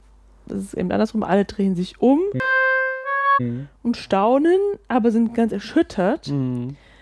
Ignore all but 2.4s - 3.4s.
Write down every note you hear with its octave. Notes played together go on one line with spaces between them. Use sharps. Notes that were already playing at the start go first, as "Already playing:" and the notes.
Already playing: C5
C#5
C#5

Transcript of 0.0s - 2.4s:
ist es eben andersrum, alle drehen sich um Ja.